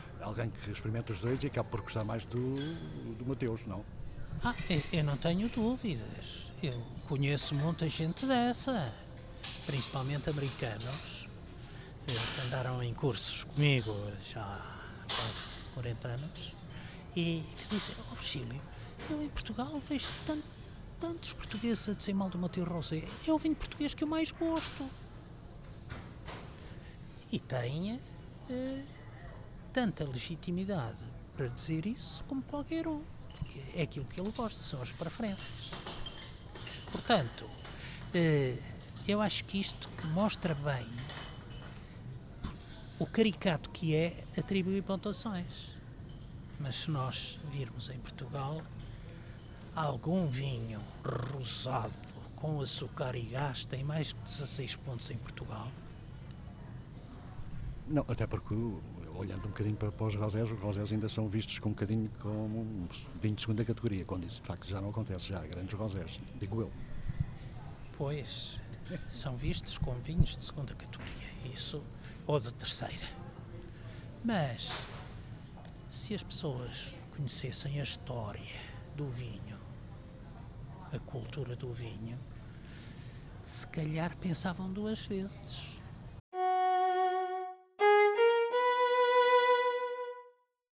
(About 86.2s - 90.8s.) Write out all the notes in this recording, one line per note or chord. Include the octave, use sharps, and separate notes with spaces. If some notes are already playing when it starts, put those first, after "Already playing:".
F#4
G#4
A#4
B4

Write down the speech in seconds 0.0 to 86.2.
alguém que experimenta os dois e acaba por gostar mais do, do Mateus, não? Ah, eu, não tenho dúvidas. Eu conheço muita gente dessa, principalmente americanos, eh, andaram em cursos comigo já há quase 40 anos, e que dizem, oh Virgílio, eu em Portugal vejo tanto, tantos portugueses a dizer mal do Mateus Rosé, é o vinho português que eu mais gosto. E tem eh, tanta legitimidade para dizer isso como qualquer um. É aquilo que ele gosta, são as preferências. Portanto, eh, eu acho que isto que mostra bem o caricato que é atribuir pontuações. Mas se nós virmos em Portugal, algum vinho rosado com açúcar e gás tem mais que 16 pontos em Portugal. Não, até porque, olhando um bocadinho para, para os rosés, os rosés ainda são vistos com um bocadinho como vinho de segunda categoria, quando isso de facto já não acontece, já há grandes rosés, digo eu. Pois, são vistos como vinhos de segunda categoria, isso, ou de terceira. Mas, se as pessoas conhecessem a história do vinho, a cultura do vinho, se calhar pensavam duas vezes.